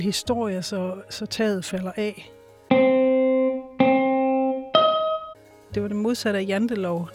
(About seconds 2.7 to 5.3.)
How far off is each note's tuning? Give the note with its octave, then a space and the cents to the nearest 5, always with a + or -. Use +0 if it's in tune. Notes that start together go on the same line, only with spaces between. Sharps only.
C4 -5
C4 +20
D#5 +30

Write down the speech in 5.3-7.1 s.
Det var det modsatte af jantelov.